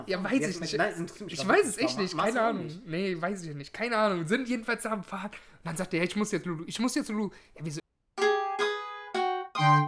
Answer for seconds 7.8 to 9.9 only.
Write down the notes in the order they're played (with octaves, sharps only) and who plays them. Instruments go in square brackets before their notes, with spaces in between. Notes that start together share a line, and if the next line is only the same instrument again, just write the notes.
[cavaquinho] G4 G#4
G#4 B4 D#6
F#4 F#5 G5
[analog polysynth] D3 G5 C6 [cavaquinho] D#6